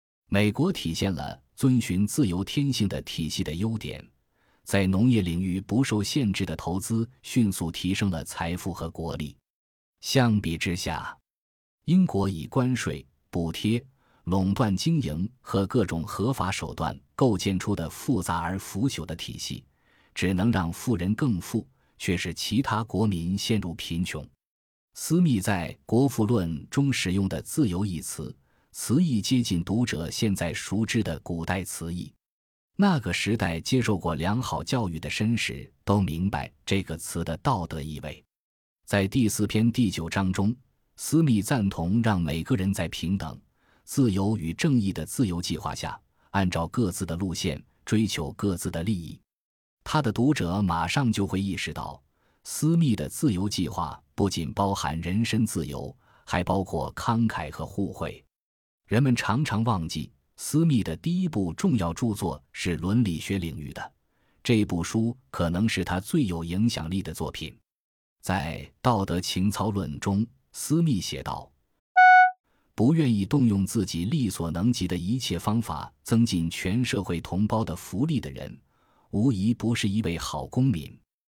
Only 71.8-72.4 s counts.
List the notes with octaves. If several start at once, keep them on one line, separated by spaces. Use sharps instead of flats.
F#5